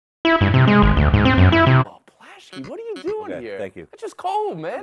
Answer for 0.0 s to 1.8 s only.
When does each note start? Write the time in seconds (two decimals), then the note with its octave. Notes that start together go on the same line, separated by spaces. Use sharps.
0.25 E4
0.41 G2
0.54 C3
0.67 G#3
0.82 G#1
0.97 D2
1.13 G#2
1.25 C4
1.38 F#2
1.52 E4
1.67 C3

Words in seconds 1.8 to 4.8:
Oh, Plaschke, what are you doing okay, here? Thank you. It's just cold, man.